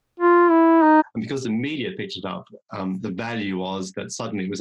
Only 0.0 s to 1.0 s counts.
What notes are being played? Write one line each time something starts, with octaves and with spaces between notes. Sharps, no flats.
F4
E4
D#4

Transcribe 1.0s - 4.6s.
And because the media picked it up, um, the value was that suddenly it was